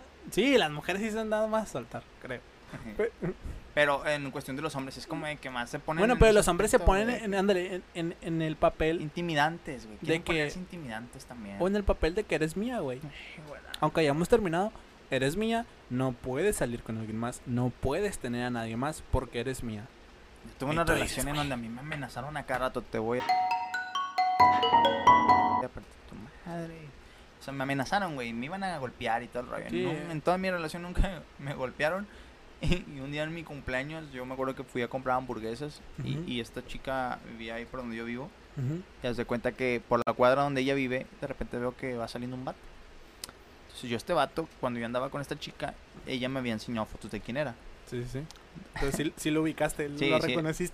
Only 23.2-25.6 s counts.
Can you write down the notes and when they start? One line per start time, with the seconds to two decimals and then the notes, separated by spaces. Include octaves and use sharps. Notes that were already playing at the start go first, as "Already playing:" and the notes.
Already playing: A#5
23.29 F#5
23.51 A#5
23.74 F#6
23.95 C#6
24.18 F#5
24.40 F#5 B5
24.63 A#4
24.73 A#5
24.85 C#5
25.07 B5 C#6
25.28 F#5 B5